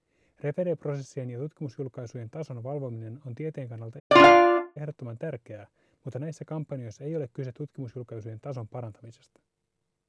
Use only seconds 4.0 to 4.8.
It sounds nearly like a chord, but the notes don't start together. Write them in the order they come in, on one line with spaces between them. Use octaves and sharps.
D5 F4 D4 F5